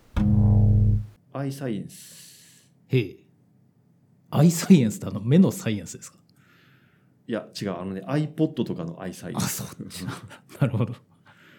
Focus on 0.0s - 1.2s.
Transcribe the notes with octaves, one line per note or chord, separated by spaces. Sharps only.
F1 G#2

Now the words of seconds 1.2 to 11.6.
う。アイサイエンス。へえ。アイサイエンスってあの目のサイエンスですか？いや、違う、あのね、iPod とかのアイサイエンあ、ス。そっちな。なるほど。